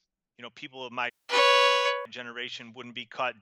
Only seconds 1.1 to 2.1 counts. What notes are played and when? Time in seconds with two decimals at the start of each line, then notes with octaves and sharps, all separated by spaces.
1.29 B4 C#5